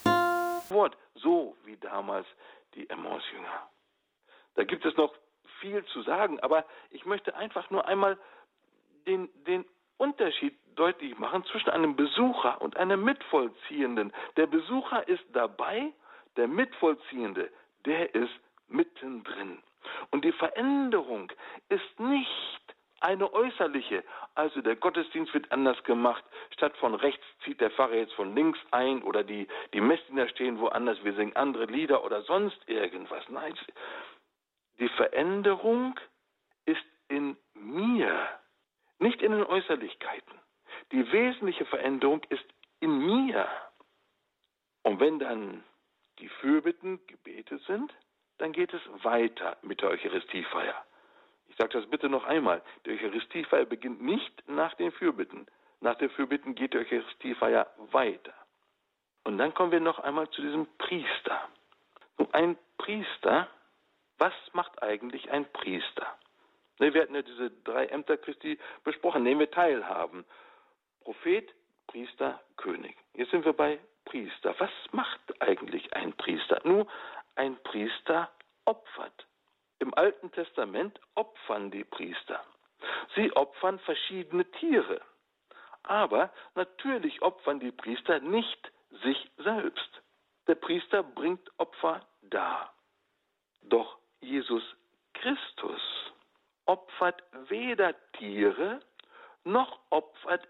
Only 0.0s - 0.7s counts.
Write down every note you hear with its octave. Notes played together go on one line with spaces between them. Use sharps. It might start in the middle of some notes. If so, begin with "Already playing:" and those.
F4